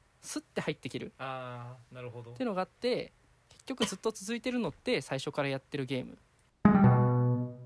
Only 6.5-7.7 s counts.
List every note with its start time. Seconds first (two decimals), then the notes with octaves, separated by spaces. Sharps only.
6.65 G#3
6.74 G3
6.84 B2